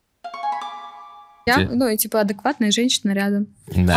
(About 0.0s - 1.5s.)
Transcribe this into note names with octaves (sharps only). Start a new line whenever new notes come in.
F5
C#6
G#5
B5
D6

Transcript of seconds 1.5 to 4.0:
я, ну, и типа адекватная женщина рядом. Да.